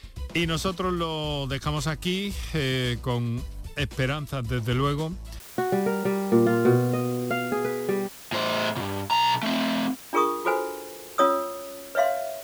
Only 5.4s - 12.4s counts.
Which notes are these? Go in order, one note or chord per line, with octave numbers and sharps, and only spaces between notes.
F#4
G3
A#4
G3
A#2
F4
B2
D#5
F5
G#4
B4
G3
A2 C5
G2 A#2
B1 A#5
A3 C4
D4 F4 G#4 A#4 C#6 D#6
F4 F#4 A4 B4 C5 G#5
C#4 F4 C#5 D#6 E6
B4 C#5 E5 F5 C6